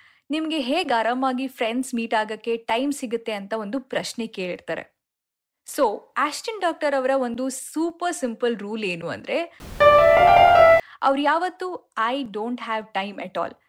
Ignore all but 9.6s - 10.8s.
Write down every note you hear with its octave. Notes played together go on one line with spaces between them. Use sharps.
D5
E5
F5
G5
F5
E5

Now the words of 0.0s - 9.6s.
ನಿಮಗೆ ಹೇಗೆ ಆರಾಮಾಗಿ ಫ್ರೆಂಡ್ಸ್ ಮೀಟ್ ಆಗಕ್ಕೆ ಟೈಮ್ ಸಿಗುತ್ತೆ ಅಂತ ಒಂದು ಪ್ರಶ್ನೆ ಕೇಳಿರ್ತಾರೆ. ಸೊ ಆಸ್ಟಿನ್ ಡಾಕ್ಟರ್ ಅವರ ಒಂದು ಸೂಪರ್ ಸಿಂಪಲ್ ರೂಲ್ ಏನು ಅಂದ್ರೆ,